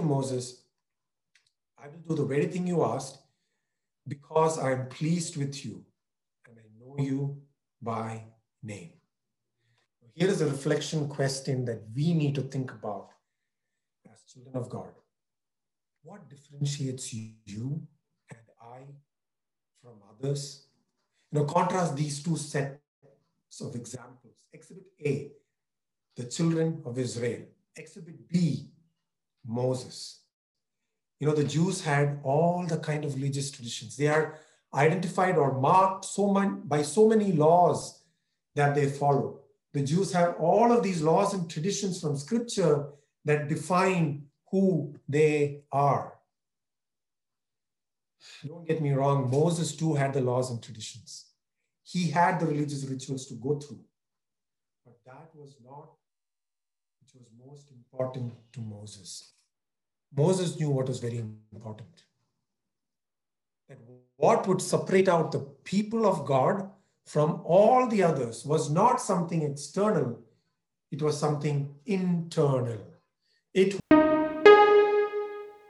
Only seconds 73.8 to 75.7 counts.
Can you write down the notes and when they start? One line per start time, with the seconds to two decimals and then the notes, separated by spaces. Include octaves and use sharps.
73.91 D#4
74.46 G#4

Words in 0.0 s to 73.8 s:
to Moses, I will do the very thing you asked because I am pleased with you and I know you by name. Here is a reflection question that we need to think about as children of God. What differentiates you and I from others? You know, contrast these two sets of examples. Exhibit A, the children of Israel. Exhibit B, Moses. You know, the Jews had all the kind of religious traditions. They are identified or marked so many, by so many laws that they follow. The Jews have all of these laws and traditions from scripture that define who they are. Don't get me wrong, Moses too had the laws and traditions. He had the religious rituals to go through. But that was not which was most important to Moses. Moses knew what was very important. That what would separate out the people of God from all the others was not something external, it was something internal. It